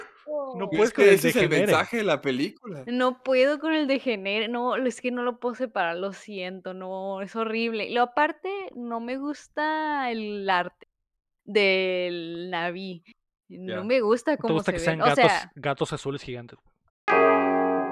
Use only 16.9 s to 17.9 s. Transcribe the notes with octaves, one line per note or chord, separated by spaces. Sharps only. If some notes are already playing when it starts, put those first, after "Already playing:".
F#2 G4 G#4